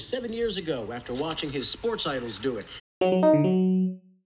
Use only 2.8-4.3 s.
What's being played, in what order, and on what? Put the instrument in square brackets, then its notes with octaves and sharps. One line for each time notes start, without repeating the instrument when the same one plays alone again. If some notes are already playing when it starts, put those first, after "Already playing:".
[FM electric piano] F#3
F#3
D#4
D3
F#3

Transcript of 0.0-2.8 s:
seven years ago after watching his sports idols do it.